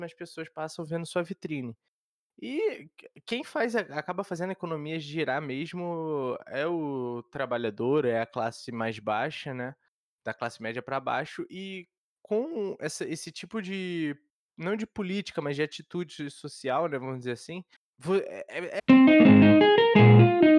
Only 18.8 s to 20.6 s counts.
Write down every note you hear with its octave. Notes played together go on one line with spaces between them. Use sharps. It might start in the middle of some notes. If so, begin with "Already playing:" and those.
C4
D#4
A#3
G#2 G#3 C4
D#4
G#4
A#4
A#2 G#3 G#4
F4
D#4